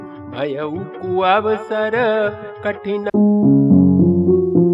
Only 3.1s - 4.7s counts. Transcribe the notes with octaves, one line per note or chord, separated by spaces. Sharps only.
G#3
C#3
F#2
F3
F#4
F3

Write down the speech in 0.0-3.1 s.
भयऊ अवसर कठिन